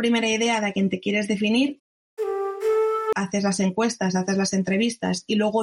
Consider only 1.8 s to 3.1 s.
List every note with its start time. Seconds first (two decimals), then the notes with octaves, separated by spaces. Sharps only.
2.18 A4
2.23 G4
2.62 A4